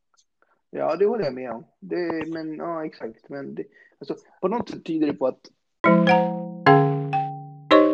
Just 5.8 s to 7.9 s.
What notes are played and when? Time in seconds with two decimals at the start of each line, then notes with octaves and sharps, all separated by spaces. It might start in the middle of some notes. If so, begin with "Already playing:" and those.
5.84 F3 G#3 E4
6.07 C5 F#5 A#5
6.66 D3 C#4 G#4 F5 G5
7.13 G5
7.71 D#4 G4 C5 C#5 D#5 C#6